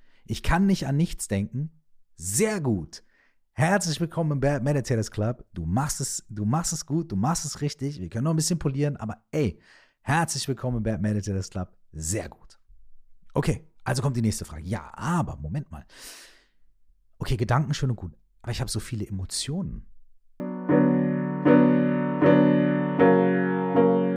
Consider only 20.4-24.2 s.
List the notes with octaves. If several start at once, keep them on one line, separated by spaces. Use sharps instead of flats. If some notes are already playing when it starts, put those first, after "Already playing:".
Already playing: F#3 B3 D4
D3 F#3 B3 D4
D3 F#3 B3 D4
D3 F#3 B3 D4
C#3 F#3 A#3
C#3 F#3 A#3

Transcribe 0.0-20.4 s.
ich kann nicht an nichts denken. Sehr gut. Herzlich willkommen im Meditators Club. Du machst es, du machst es gut, du machst es richtig. Wir können noch ein bisschen polieren, aber ey, Herzlich willkommen im Bad Meditators Club. Sehr gut. Okay, also kommt die nächste Frage. Ja, aber Moment mal. Okay, Gedanken schön und gut, aber ich habe so viele Emotionen.